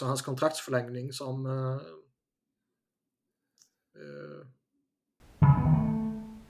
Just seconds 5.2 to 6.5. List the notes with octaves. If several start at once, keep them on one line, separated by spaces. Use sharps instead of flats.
C#3
G#3
B3
D#3
A3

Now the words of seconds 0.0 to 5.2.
hans kontraktsförlängning som eh, eh,